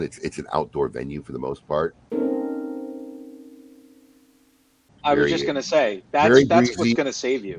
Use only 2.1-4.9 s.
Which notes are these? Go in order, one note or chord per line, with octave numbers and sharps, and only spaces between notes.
C4 C#4 D#4 A4 A#4